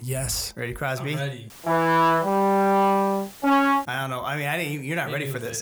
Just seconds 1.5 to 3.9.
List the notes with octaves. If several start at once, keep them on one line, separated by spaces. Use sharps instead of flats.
E3
G3
C#4